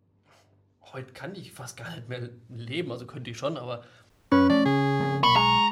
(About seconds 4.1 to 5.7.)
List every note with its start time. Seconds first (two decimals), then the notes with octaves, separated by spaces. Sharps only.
4.32 F#2 C#4 B4
4.50 F3 A3 D5
4.65 C#3 G#4
5.00 C#3 F3 C4
5.24 B1 A#2 B5 C#6
5.36 G#3 A#5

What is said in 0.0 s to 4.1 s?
heute kann ich fast gar nicht mehr leben. Also könnte ich schon, aber